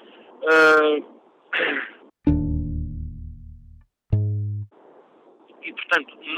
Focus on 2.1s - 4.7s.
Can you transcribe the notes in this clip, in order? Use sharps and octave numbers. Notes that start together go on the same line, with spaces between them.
D1 D#2 D4
G#2